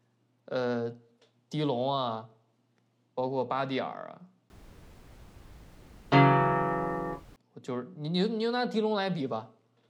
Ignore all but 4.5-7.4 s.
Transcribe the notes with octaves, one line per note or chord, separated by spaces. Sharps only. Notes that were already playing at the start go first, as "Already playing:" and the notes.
C#3 E3 F#3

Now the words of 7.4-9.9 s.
就是你你你就拿迪龙来比吧。